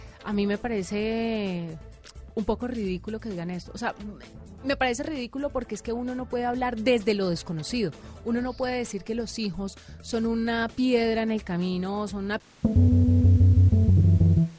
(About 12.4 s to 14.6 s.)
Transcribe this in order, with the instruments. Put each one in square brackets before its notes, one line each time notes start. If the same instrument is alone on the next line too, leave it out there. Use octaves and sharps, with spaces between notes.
[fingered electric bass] A3
F#2 B3
F#2
F#2
F#2
F#2
F#2
F#2 A3
F#2 F#3
D#3
F#2 E3
F#2 E3
E3